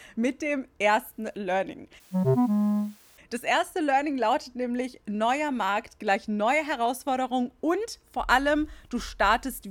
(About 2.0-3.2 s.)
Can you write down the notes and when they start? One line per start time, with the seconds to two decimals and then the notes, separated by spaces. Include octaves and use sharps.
2.13 F#3
2.25 C3
2.36 B3
2.47 G#3